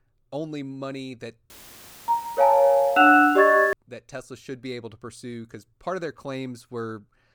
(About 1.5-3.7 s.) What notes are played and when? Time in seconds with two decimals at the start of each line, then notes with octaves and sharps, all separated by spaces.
2.08 A#5
2.37 A#4 C#5 F5 G#5 A5
2.96 D4 F#5 E6 F#6 E7 F7
3.35 G4 D5 D#5 C#6 G#6 A6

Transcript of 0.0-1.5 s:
only money that